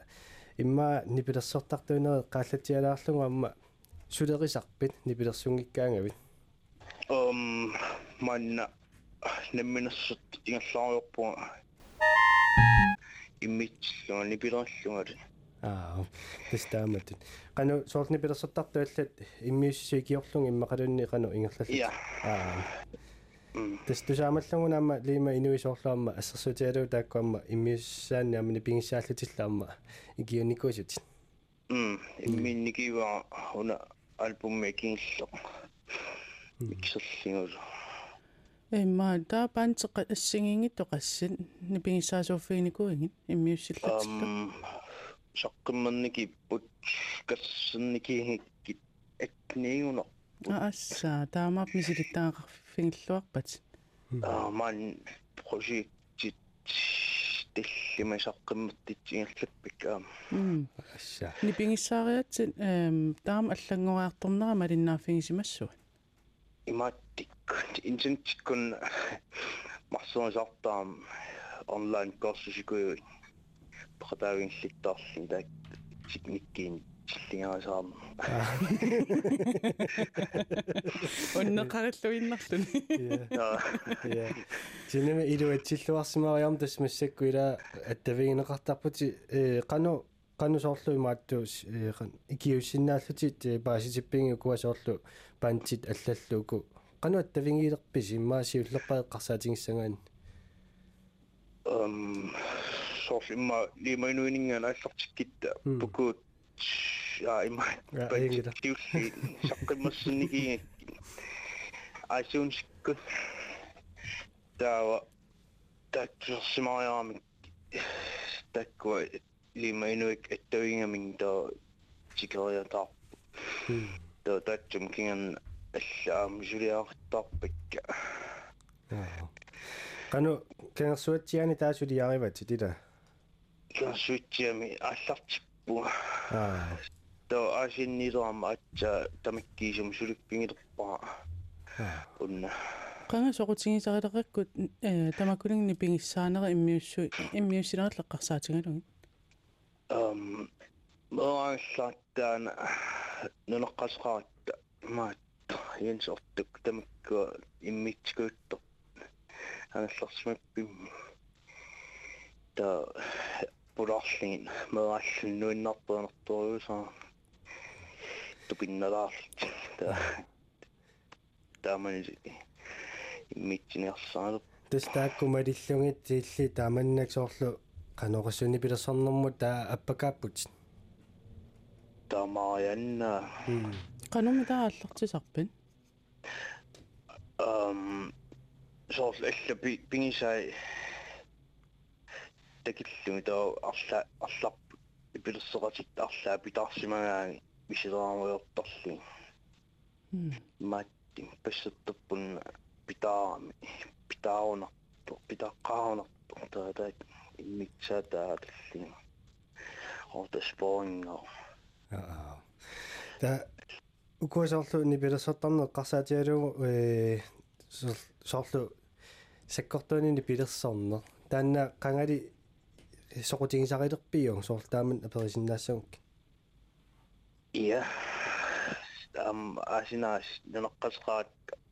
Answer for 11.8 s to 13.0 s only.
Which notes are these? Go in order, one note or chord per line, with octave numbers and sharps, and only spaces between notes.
D#5 A5 A#5
C6
A#2 G#5
G3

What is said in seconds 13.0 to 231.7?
иммитсиллуга нипилерлугат аа тастааматут қану соорни пилерсортартуаллат иммиуссигиорлуг иммақалунни қану ингерлаллат Ja. аа. Тас тусаамаллагунаама лима инуисоорлуамма ассерсутиалуу тааккуамма иммиуссаанниамни пингиссааллутиллаама игиуникуусут м имминникива уна альбумме кингилло миксерлингул имма таа паантеқа ассигингитто qassит нипигиссаасууффигникуингит иммиуссиллатилла саққимманники пут кассерники этниуна аассаа таамаап мисилиттаақарфигиллуарпат а ман прожектит тиллима саққимматтит ингерлаппик м асса нипигиссаариатсит эм таам аллангориарторнера малиннааффигисимассуа иматтик интентиккун марсуусартаам онлайн курсусикуй таак сигниккиин силлингасаам оннеқариллуиннарлуни я синема илуатсиллуарсимариарм тасмассакку ила аттавигинеқартарпути э кану кану соорлу имааттуус э қан икиуссиннааллутит пааситиппинги куасоорлу пантит аллаллууку кану аттавингилерпис иммаасиуллерпаеққарсаатингиссагаан эм соорлимма лимайнуинингаан аллартиккитта пукуут я има Ja, enkelt. тиулли саққиммассинники айсуунсиккут таава таксерсимариарами таккуа лимайнуик аттавингамин таа тикериатаа таа татчум кинган аллаам жулиаартарпакка кану кэнерсуатсиани таасулиариват тила касуитсиами аллартиппу аа таа асиннилерама атса тамаккиисум суликкингилерпаа унна qanga soqutigisarileqakkut э тамакулингни пигиссаанера иммиуссу иммиуссилерерлеққарсаатингалуги эм моаллааттаана нунеққасqaратта маат янсортук тамаккуа иммитсикуутто аналлерсмаппим та пурарлин моаллиннуиннарпуанерторюуса тупинналаарлит та таамани иммитсинерсаалу тастааккумалиллугит тилли тааманнаксоорлу каноқассуни пилерсорнэрмут таа аппакааппут таамааянна qanumi taa аллартисарпин эм сорл алла пингисай такиллуми таа арла арлар пилерсератит арлаа питарсимагаа мисилерамуйорторли маттин пассаттаппун питаарами питаарунарто питаққарунарто таа таа иммитсаа таа талли орта споинга аа та укуасоорлу нипилерсортарне эққарсаатиалугу э соорлу саккортуунини пилерсорнер таанна қангали soqutigisarilerpiu soortaaman aperisinnaassaunk ia am asinaas neneqqasqaat